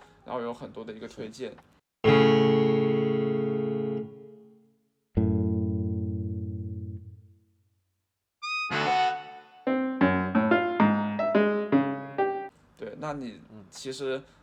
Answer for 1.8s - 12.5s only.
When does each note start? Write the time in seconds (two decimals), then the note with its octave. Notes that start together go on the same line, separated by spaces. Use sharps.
2.04 A2 C#3
5.17 F#2 A2
8.43 D#6
8.71 D2 B3 F#4 A4
8.87 F#5
9.67 C4
10.01 F#2
10.35 A2
10.51 F4
10.80 G#2
11.19 E5
11.35 G#3
11.72 C#3
12.18 G4